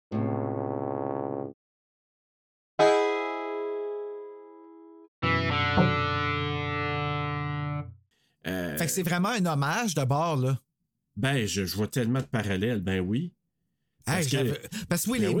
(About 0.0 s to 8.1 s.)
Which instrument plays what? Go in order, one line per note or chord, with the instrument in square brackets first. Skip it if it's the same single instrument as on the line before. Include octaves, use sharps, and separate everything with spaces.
[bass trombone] C#2 [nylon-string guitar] A2 C3
[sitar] E4 G#4 [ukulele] C5 D#5 F#5
[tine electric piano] F#2 B2 [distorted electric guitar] E3
[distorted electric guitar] D3
[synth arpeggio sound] C3 D#3 F#3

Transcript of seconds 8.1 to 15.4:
euh, Fait que c'est vraiment un hommage de bord, là. Ben, je, je vois tellement de parallèles. Ben oui. Parce Hey, que- Parce que oui, Ben les oui.